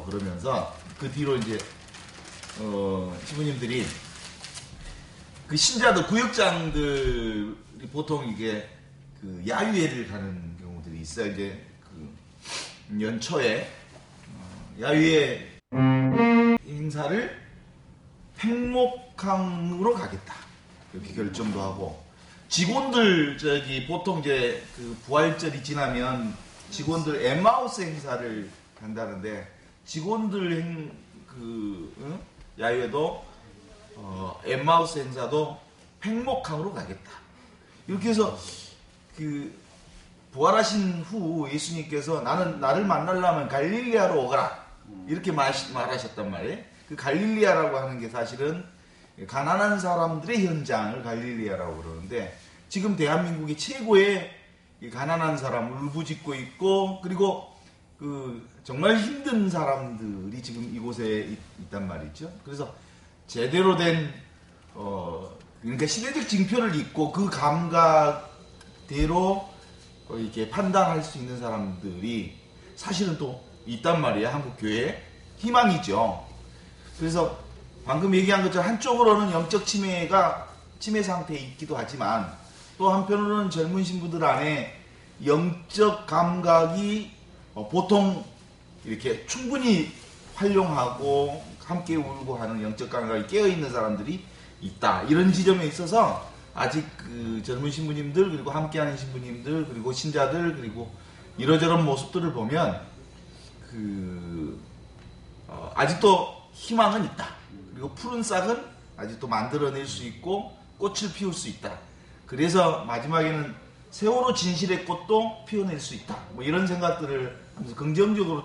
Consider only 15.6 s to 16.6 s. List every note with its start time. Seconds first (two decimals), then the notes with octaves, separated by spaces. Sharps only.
15.74 C3
16.14 A#3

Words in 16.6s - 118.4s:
행사를 팽목항으로 가겠다 이렇게 결정도 하고 직원들 저기 보통 이제 그 부활절이 지나면 직원들 엠마우스 행사를 한다는데 직원들 행그 응? 야유회도 어, 엠마우스 행사도 팽목항으로 가겠다 이렇게 해서 그 부활하신 후 예수님께서 나는 나를 만나려면 갈릴리아로 오거라 이렇게 말, 말하셨단 말이에요. 그 갈릴리아라고 하는 게 사실은 가난한 사람들의 현장을 갈릴리아라고 그러는데 지금 대한민국의 최고의 이 가난한 사람 울부짖고 있고 그리고 그 정말 힘든 사람들이 지금 이곳에 있, 단 말이죠. 그래서 제대로 된 어, 그러니까 시대적 징표를 입고 그 감각대로 어, 이렇게 판단할 수 있는 사람들이 사실은 또 있단 말이에요. 한국 교회에 희망이죠. 그래서 방금 얘기한 것처럼 한쪽으로는 영적 치매가 치매 상태에 있기도 하지만 또 한편으로는 젊은 신부들 안에 영적 감각이 어, 보통 이렇게 충분히 활용하고 함께 울고 하는 영적 감각이 깨어 있는 사람들이 있다 이런 지점에 있어서 아직 그 젊은 신부님들 그리고 함께하는 신부님들 그리고 신자들 그리고 이러저런 모습들을 보면 그 어, 아직도 희망은 있다. 그리고 푸른 싹은 아직도 만들어낼 수 있고 꽃을 피울 수 있다. 그래서 마지막에는 세월호 진실의 꽃도 피워낼 수 있다. 뭐 이런 생각들을 하면서 긍정적으로